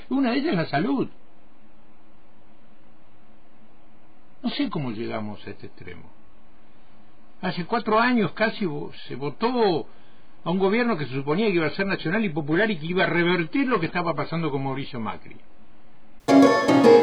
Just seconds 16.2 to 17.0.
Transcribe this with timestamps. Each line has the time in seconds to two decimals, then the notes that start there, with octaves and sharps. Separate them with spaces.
16.28 E3 G3 C#4 F5
16.42 A4 B4 C#5
16.68 C3 F3 C#4 D#4
16.84 B3 C4 G#4 A#4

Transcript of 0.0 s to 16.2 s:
Una de ellas es la salud. No sé cómo llegamos a este extremo. Hace cuatro años casi se votó a un gobierno que se suponía que iba a ser nacional y popular y que iba a revertir lo que estaba pasando con Mauricio Macri.